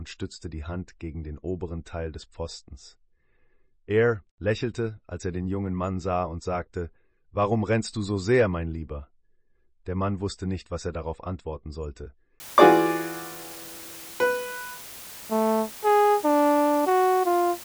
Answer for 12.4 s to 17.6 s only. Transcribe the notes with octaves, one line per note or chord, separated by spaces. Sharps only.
E3 F4 F#4 G#4 D5 D6
B4
A3
G#4
D4
F#4
F4